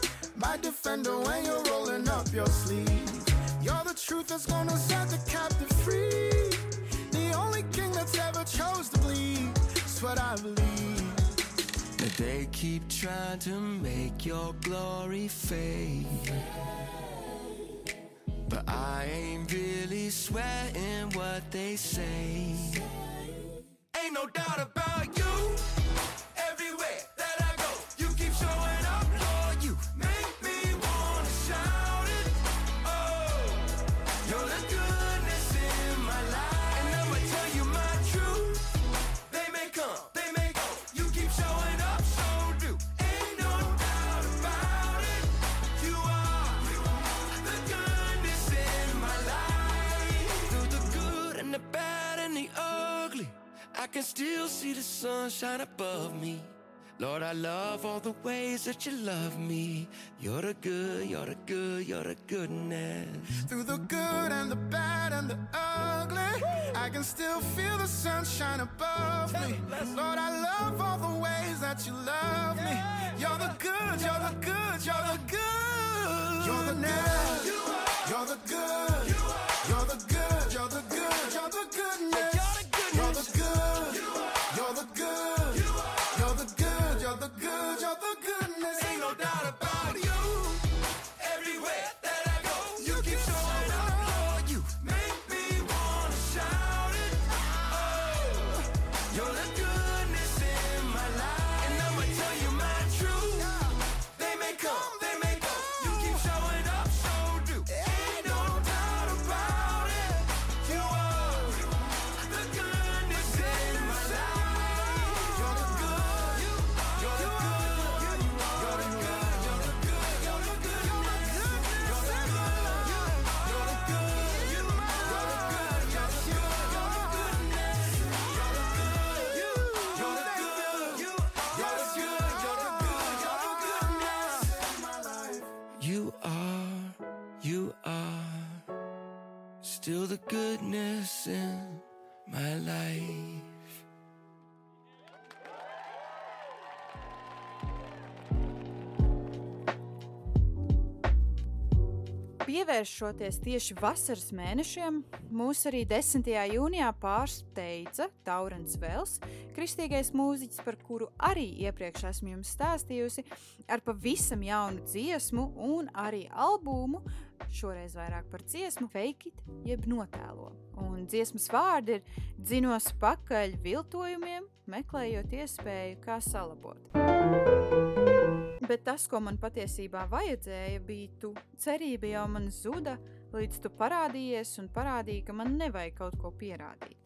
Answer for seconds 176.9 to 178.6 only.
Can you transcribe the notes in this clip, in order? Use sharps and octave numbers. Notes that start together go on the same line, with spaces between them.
F2 D4
F4
E3
C5
F2 B4
E3 B4
G#2 B4
C5
E3 B4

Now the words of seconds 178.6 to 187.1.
Bet tas, ko man patiesībā vajadzēja, bija tu. Cerība jau man zuda, līdz tu parādījies un parādīji, ka man nevajag kaut ko pierādīt.